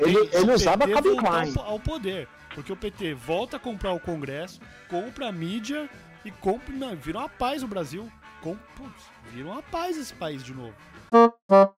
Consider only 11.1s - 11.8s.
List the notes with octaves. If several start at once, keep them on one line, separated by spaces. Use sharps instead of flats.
A#3
G3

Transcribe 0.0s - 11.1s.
Ele, é ele usava Calvin Klein. ao, poder. Porque o PT volta a comprar o Congresso, compra a mídia e compra. Não, vira uma paz o Brasil. Com, putz, vira uma paz esse país de novo.